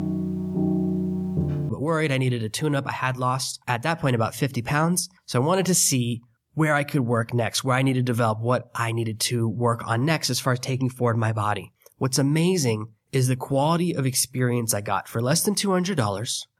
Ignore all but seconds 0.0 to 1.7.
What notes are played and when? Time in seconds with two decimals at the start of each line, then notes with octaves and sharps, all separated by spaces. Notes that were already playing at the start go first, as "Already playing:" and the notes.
Already playing: F#2 D#3 F#4
0.55 F#2 D#3
1.37 F2 D3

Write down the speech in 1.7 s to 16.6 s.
bit worried. I needed a tune up. I had lost at that point about 50 pounds. So I wanted to see where I could work next, where I needed to develop what I needed to work on next as far as taking forward my body. What's amazing is the quality of experience I got for less than $200.